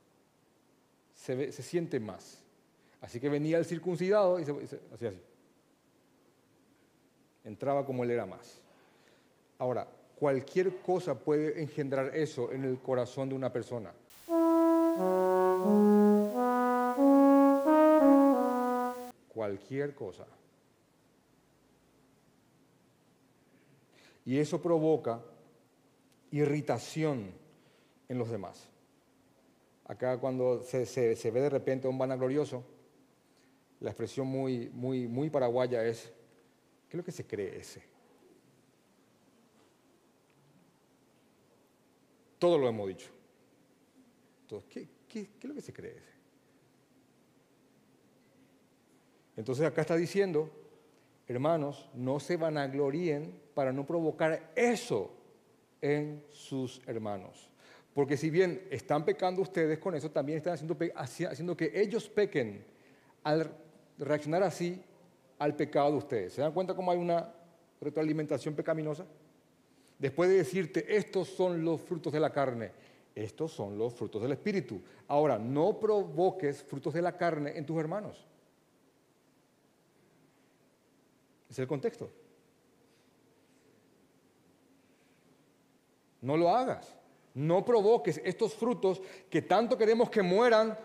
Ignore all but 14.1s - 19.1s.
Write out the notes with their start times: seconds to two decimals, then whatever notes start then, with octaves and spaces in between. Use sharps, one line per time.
14.30 E4
14.98 F#3
15.65 G#3
16.32 B3
16.98 C#4
17.66 D#4
18.00 C#4
18.33 B3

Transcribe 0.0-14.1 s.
Se, se siente más. Así que venía el circuncidado y se, hacía así. Entraba como él era más. Ahora, cualquier cosa puede engendrar eso en el corazón de una persona.